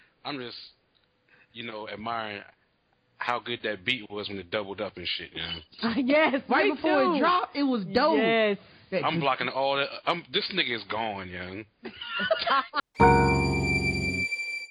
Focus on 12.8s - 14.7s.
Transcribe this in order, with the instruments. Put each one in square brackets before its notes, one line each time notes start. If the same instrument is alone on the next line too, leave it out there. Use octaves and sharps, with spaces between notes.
[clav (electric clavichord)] C#2 F#5 [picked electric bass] F#2 C3 [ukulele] A#4 [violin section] D7